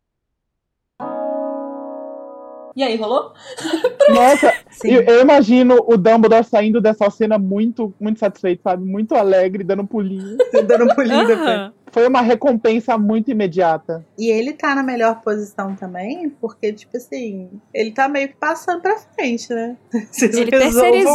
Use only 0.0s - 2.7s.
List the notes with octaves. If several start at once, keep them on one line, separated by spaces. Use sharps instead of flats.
B3 C#4 D#4